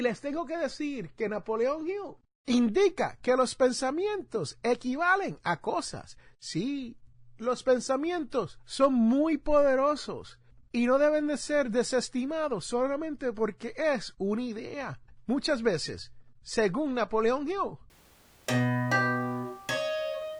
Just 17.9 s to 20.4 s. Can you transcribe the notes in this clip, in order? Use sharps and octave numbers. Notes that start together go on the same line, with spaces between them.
B2
G4
C#5 D#5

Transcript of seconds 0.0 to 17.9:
les tengo que decir que Napoleón Hill indica que los pensamientos equivalen a cosas. Sí, los pensamientos son muy poderosos y no deben de ser desestimados solamente porque es una idea. Muchas veces, según Napoleón Hill,